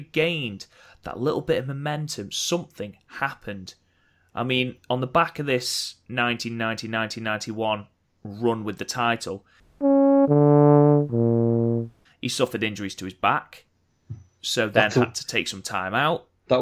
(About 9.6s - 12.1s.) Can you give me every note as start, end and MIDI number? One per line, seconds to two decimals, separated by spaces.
9.82 10.27 61
10.28 11.02 50
11.12 11.83 46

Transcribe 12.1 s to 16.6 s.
he suffered injuries to his back, so then That's a- had to take some time out. That